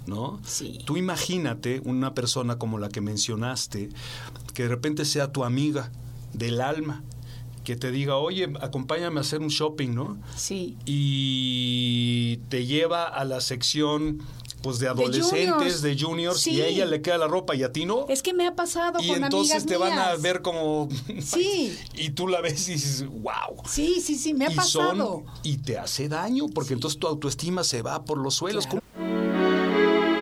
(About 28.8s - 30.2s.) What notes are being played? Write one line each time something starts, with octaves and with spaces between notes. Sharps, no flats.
F#3 A3 C#4 E4
D#4 F#4
E4 G#4